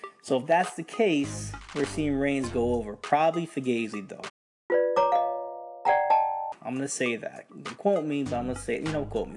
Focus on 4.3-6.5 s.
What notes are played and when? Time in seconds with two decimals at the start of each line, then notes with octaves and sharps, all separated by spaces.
4.70 F4 B4 D5
4.96 C#5 A#5 D6
5.12 D#5 F5
5.85 D5 F#5 G5 A#5
6.10 D#5 G5 A5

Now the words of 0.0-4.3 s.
So if that's the case, we're seeing Reigns go over. Probably Fugazi though.